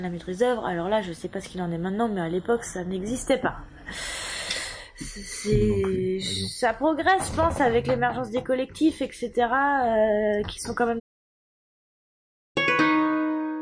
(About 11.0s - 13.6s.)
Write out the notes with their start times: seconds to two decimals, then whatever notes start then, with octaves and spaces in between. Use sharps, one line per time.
12.57 C#5
12.68 B4
12.79 D#4